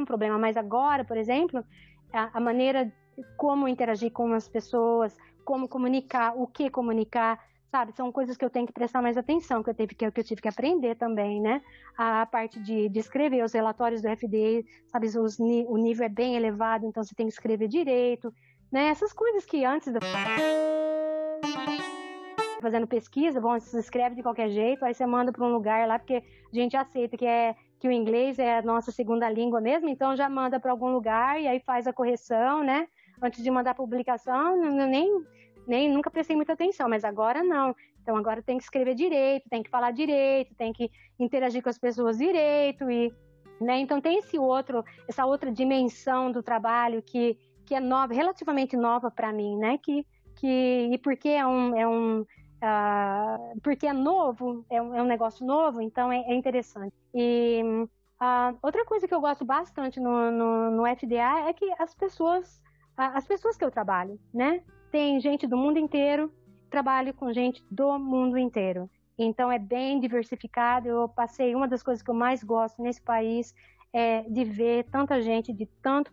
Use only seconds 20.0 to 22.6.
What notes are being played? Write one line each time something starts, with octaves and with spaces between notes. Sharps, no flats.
F#3
G3
A3
D#4
D4
C4
D4
F#4
A4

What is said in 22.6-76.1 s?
fazendo pesquisa, bom, você escreve de qualquer jeito, aí você manda para um lugar lá, porque a gente aceita que é que o inglês é a nossa segunda língua mesmo, então já manda para algum lugar e aí faz a correção, né? Antes de mandar a publicação, nem nem nunca prestei muita atenção, mas agora não. Então agora tem que escrever direito, tem que falar direito, tem que interagir com as pessoas direito e, né? Então tem esse outro, essa outra dimensão do trabalho que que é nova, relativamente nova para mim, né? Que que e porque é um é um uh, porque é novo, é um, é um negócio novo, então é, é interessante. E uh, outra coisa que eu gosto bastante no, no, no FDA é que as pessoas, as pessoas que eu trabalho, né? Tem gente do mundo inteiro, trabalho com gente do mundo inteiro. Então é bem diversificado. Eu passei uma das coisas que eu mais gosto nesse país é de ver tanta gente de tanto